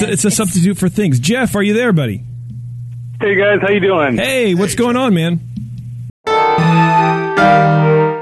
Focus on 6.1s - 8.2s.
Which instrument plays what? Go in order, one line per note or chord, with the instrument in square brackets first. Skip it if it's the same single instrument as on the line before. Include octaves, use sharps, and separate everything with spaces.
[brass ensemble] F#2 D3 D#3 [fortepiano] A4
[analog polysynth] E3 D#6 [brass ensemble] A5
[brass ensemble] G4
[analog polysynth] D#3 [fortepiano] G3 F5
[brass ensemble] A#4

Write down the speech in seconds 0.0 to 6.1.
It's a, it's a substitute for things. Jeff, are you there, buddy? Hey guys, how you doing? Hey, what's going on, man?